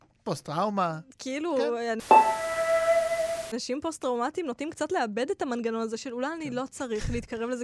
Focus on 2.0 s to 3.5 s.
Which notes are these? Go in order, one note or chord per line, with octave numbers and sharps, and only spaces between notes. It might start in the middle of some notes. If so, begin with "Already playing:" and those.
E5 A5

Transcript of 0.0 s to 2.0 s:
פוסט-טראומה, כאילו, כן.